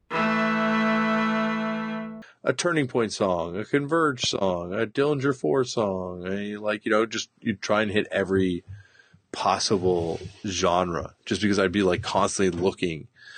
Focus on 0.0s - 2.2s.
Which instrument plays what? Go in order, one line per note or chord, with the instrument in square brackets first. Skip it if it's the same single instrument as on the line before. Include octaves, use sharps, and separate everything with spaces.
[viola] E3 A3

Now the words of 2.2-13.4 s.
a Turning Point song, a Converge song, a Dillinger Four song, a, like you know just you try and hit every possible genre just because I'd be like constantly looking